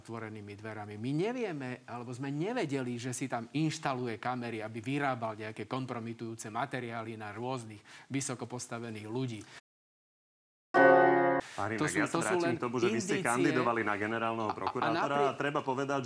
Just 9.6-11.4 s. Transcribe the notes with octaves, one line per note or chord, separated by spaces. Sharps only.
C#3 F3 F#4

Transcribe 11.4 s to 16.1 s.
Pán to sú, ja to sú len tomu, že vy ste kandidovali na generálneho prokurátora a, a, napri... a treba povedať,